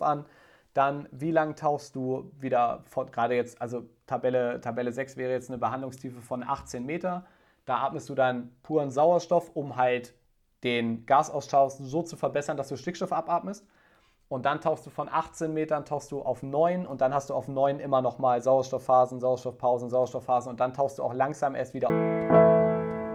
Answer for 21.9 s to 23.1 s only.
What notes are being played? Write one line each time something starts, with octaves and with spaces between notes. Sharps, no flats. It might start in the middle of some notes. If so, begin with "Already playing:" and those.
Already playing: E3 A3 E4
E3 A3 E4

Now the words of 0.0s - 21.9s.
an, dann wie lange tauchst du wieder, gerade jetzt, also Tabelle, Tabelle 6 wäre jetzt eine Behandlungstiefe von 18 Meter, da atmest du dann puren Sauerstoff, um halt den Gasaustausch so zu verbessern, dass du Stickstoff abatmest. Und dann tauchst du von 18 Metern tauchst du auf 9 und dann hast du auf 9 immer nochmal Sauerstoffphasen, Sauerstoffpausen, Sauerstoffphasen und dann tauchst du auch langsam erst wieder